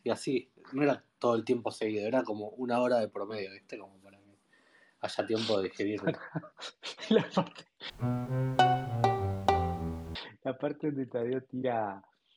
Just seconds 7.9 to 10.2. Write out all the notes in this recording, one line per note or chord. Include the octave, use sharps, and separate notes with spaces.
B2
C3
C3 F#4
A#2
G4
G2
F2 G4
E2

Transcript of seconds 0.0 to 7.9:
Y así, no era todo el tiempo seguido, era como una hora de promedio, ¿viste? Como para que haya tiempo de digerirlo. La parte,